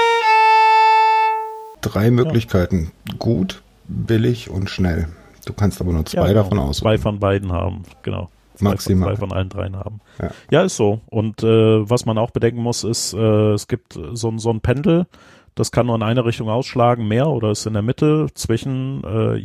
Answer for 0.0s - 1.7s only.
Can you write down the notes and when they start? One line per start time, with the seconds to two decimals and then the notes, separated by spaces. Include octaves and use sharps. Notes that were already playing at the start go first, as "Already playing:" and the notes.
Already playing: A#4
0.24 A4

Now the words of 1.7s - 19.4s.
drei Möglichkeiten. Ja. Gut, billig und schnell. Du kannst aber nur zwei ja, genau. davon aus. Zwei von beiden haben, genau. Zwei Maximal. Von, zwei von allen dreien haben. Ja, ja ist so. Und äh, was man auch bedenken muss, ist, äh, es gibt so, so ein Pendel, das kann nur in eine Richtung ausschlagen, mehr oder ist in der Mitte zwischen äh,